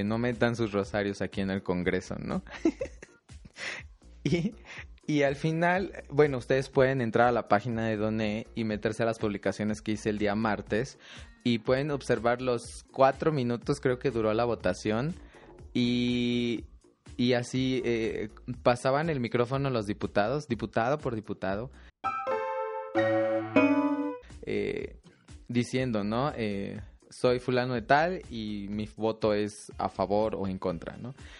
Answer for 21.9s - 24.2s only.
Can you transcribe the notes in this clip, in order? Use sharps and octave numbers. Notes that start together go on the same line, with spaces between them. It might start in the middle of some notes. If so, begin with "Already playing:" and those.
G5 D#6 E6
A4 C5
A2 C#5 F#5 A#6
C#4 D4 B4 D#5